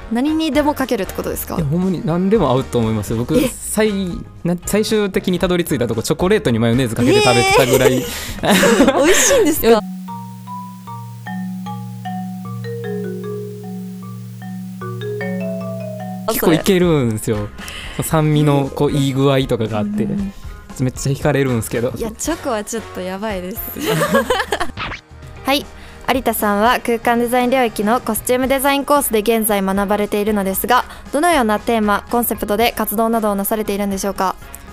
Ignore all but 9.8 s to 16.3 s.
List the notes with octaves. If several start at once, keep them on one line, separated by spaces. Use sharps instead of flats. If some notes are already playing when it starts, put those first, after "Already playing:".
Already playing: F#3
A#2 A#5
F#3 B5
A#2 A#5
F#3 G#5
A#2 G#5
F#3 F#5
A#2
A#4
F#3 G#4
F#4
A#2 G#4
F#3
A#2
F#3
A#2 F#4
G#4
F#3 C#5
E5
A#2 E5
D#5
F#3 F#5